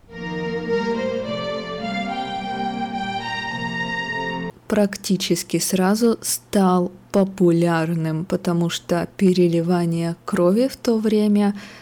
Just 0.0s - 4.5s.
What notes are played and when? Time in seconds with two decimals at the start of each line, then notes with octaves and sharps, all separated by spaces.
0.12 F2 D#3 A#3 A#4
0.68 A2 G3 A#3 A#4
0.97 C5
1.25 C3 F3 A3 D5
1.81 C3 G3 A#3 F5
2.10 G5
2.38 C3 G3 A#3
2.94 A#2 G3 A#3 G5
3.23 A#5
3.51 C3 F3 A#3 A#5
4.07 C3 F3 A3